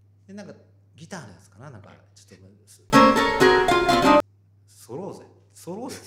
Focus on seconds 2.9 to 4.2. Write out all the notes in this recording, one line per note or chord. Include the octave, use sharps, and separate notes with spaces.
A3 A#3 C#4 A#4 C5
A4 A#4 C#5
C4 F#4 G#4 A#4
F4 F5
B3 C4 F4 F5
G3 C4 D4 D#4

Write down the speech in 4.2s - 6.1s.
そろうぜ。そろうぜ。